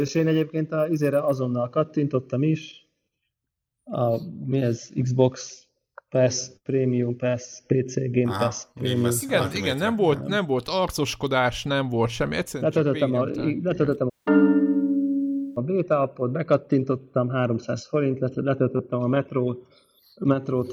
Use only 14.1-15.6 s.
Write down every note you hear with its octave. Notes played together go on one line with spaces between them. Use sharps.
G3 C#4 D4 A4